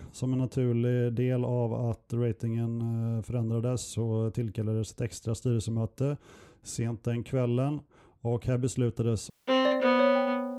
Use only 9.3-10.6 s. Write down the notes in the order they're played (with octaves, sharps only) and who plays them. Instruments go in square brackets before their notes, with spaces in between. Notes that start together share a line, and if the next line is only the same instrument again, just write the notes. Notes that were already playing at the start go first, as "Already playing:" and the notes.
[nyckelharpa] C4 [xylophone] C5
[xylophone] D5
[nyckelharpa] B3 [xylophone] C5
[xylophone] C#5
G5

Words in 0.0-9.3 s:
som en naturlig del av att ratingen eh, förändrades, så tillkallades ett extra styrelsemöte sent den kvällen. Och här beslutades